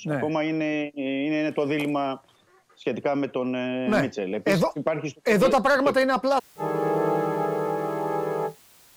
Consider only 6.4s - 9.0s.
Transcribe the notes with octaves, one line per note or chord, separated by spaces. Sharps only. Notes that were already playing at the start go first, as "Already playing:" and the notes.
D#3 E3 G3 G#4 A4